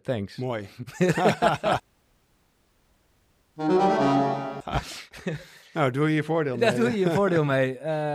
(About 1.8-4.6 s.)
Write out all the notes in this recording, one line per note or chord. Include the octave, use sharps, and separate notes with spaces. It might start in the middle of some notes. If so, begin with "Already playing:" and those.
D#3
F#3
G3
A3
C#3